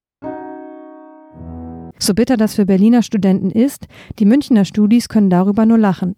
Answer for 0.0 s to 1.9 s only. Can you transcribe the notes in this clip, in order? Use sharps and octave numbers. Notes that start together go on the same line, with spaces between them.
C#4 D#4 F#4
E2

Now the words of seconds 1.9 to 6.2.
So bitter das für Berliner Studenten ist, die Münchner Studis können darüber darüber nur lachen.